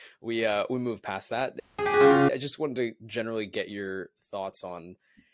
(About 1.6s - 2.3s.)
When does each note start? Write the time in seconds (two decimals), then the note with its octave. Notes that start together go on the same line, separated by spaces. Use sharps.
1.78 G#4
1.86 G4
1.93 F#4
2.00 C#3 F4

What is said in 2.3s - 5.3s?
I just wanted to generally get your thoughts on